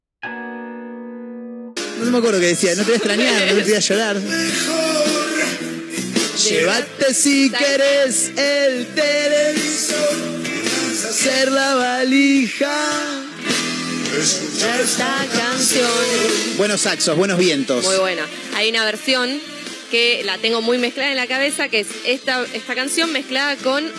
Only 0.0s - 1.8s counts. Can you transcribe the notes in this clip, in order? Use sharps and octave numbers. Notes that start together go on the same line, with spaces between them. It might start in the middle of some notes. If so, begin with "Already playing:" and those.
A#3 B3 D4 F#4 G#5